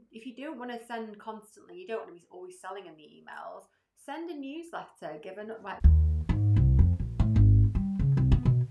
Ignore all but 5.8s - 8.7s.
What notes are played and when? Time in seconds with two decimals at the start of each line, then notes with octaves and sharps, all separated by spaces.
5.84 D#2
6.29 G#2
6.56 C2
6.79 F2
7.00 A#1
7.19 A2
7.36 G#1
7.75 G3
7.99 C#3
8.17 C2
8.32 B3
8.45 B2